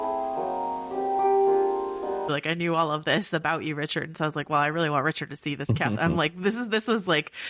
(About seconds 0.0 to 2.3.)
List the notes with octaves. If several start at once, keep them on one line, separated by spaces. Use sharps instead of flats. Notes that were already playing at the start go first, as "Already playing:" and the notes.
Already playing: A3 C4 E4 G#4
F#3 A#3 D#4
G#3 C4 D#4 G4
G4
A#3 D4 F4 G#4
G3 B3 D#4